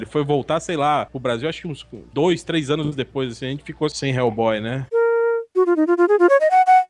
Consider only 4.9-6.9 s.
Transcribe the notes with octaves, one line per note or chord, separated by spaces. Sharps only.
A#4
F#4
F4
D#4
F4
F4
G#4
F4
C#5
D#5
F#5
F#5